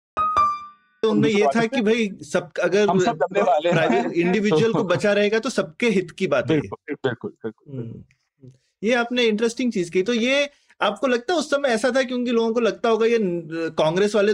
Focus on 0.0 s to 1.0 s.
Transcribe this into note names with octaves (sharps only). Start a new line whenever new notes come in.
D#6
D6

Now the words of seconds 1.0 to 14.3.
उनमें ये था कि भाई सब अगर प्राइवेट इंडिविजुअल को बचा रहेगा तो सबके हित की बात है बिल्कुल बिल्कुल बिल्कुल ये आपने इंटरेस्टिंग चीज़ की। तो ये आपको लगता है उस समय ऐसा था क्योंकि लोगों को लगता होगा ये कांग्रेस वाले